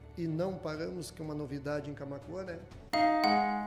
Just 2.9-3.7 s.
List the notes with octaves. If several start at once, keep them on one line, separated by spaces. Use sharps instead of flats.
D#4 F5
G#3 F#5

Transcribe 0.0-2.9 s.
e não paramos, que é uma novidade em Camacuã, né?